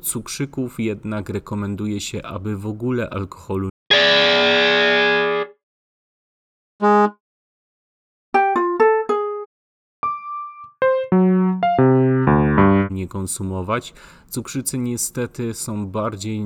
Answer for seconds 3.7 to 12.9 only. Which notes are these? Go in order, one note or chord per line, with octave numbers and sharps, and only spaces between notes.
G#4 D5
G#3
G4
F4
A4
G#4
D6
C5
F#3
F5
C3
D2
G2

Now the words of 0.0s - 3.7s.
cukrzyków jednak rekomenduje się, aby w ogóle alkoholu